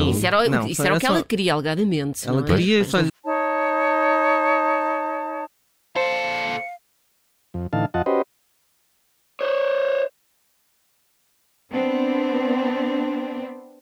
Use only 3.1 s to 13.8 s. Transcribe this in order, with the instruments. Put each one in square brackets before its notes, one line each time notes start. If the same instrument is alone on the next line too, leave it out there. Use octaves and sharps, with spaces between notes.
[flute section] D#4 C#5 A5
[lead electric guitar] A#2 A4 [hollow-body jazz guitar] C5 [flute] F5 [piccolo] C#7
[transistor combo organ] F2
A2 D3 E3 D#4 F5 A5
F2 F4 D#5 F#5 A5
C#4 F#4 G4 B4 C5 D#5
[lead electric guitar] C5 C#5
[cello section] B3 C4 D4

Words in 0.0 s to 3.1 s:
Sim, isso era, o- Não, isso só era o que ela só- queria, alegadamente. Ela é? queria, Mas só lhe